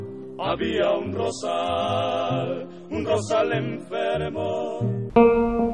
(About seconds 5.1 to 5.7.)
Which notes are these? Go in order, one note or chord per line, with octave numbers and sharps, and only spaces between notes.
A#3